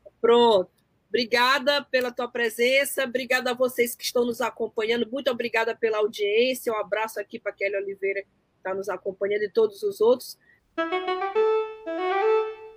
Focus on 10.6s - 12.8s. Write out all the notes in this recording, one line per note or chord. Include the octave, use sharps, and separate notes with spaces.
E4
F#4
F#4
G4
A4
E4
F#4
G4
A4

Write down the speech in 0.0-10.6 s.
Pronto. Obrigada pela tua presença, obrigada a vocês que estão nos acompanhando, muito obrigada pela audiência, um abraço aqui para Kelly Oliveira, que está nos acompanhando, e todos os outros,